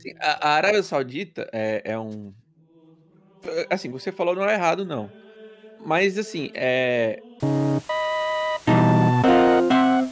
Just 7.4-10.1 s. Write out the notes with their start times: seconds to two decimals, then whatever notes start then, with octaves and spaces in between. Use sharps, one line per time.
7.43 C#3 D#4
7.89 D#5 B5
8.67 B2 E3 G3 D#4 A5
9.24 C4 F4 A#4 D#5 F#5
9.70 C4 E5 F#5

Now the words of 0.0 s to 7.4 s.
Sim, A, a Arábia Saudita é, é um. Assim, você falou não é errado, não. Mas, assim, é,